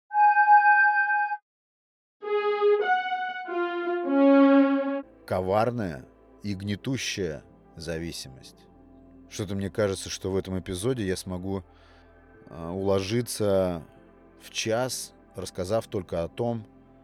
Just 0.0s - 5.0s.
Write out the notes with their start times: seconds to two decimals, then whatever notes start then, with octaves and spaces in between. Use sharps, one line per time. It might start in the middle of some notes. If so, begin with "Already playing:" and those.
0.12 G#5 G6
2.25 G#4
2.84 F#5
3.48 F4
4.06 C#4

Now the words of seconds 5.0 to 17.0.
коварная и гнетущая зависимость. Что-то мне кажется, что в этом эпизоде я смогу а, уложиться в час, рассказав только о том,